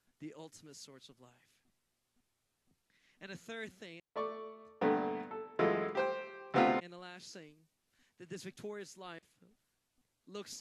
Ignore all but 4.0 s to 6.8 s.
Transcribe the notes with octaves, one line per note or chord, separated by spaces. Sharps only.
A3 D5 C#6
G2 A#2 D3 A3 B3
A4
F#2 E3 G#3 A3 F4
G4 C5 G5
D2 C3 B3 C4 F4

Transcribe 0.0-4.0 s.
the ultimate source of life. And the third thing,